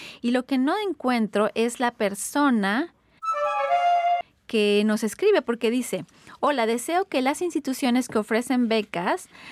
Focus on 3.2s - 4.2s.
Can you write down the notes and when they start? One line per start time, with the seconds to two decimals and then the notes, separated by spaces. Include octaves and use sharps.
3.22 E6
3.34 D5
3.45 G#5
3.57 C#5
3.68 F5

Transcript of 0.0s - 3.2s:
y lo que no encuentro es la persona